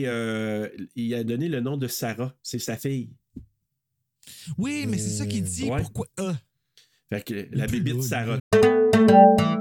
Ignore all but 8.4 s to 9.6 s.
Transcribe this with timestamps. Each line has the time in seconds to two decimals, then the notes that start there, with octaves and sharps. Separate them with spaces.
8.53 A3
8.63 B3
8.93 A3
9.08 G3
9.38 E3